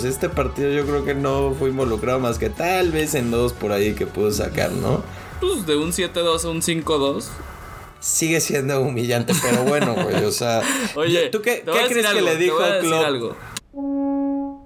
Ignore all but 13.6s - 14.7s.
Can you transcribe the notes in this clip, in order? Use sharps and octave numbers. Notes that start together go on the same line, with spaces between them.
C#4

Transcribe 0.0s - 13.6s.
Este partido yo creo que no fue involucrado más que tal vez en dos por ahí que pudo sacar, ¿no? Pues de un 7-2 a un 5-2. Sigue siendo humillante, pero bueno, güey. O sea, Oye, ¿tú qué, qué crees que algo, le dijo a Klopp?